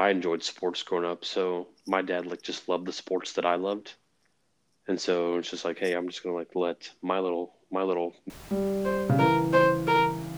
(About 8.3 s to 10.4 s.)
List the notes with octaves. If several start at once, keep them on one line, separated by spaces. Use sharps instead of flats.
G3
C5
C#3
E3 A#4
C5
A#4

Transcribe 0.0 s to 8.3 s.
I enjoyed sports growing up, so my dad like just loved the sports that I loved. And so it's just like, hey, I'm just gonna like let my little my little